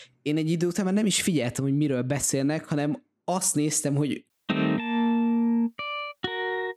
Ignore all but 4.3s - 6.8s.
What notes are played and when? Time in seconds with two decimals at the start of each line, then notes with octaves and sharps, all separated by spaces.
4.50 D#3 G3 A3 C4 D#4
4.78 A#3 A5
5.79 D5
6.24 F#4 A#4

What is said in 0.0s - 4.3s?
Én egy idő után már nem is figyeltem, hogy miről beszélnek, hanem azt néztem, hogy